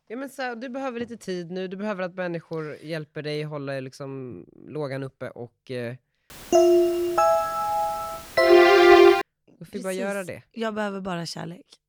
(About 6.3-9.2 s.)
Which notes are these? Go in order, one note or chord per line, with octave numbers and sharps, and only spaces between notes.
F4 E5
E5 G#5 E6
F4 G4 C5 E5 B6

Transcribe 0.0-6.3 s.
Ja, men så du behöver lite tid nu, du behöver att människor hjälper dig hålla liksom, lågan uppe och eh,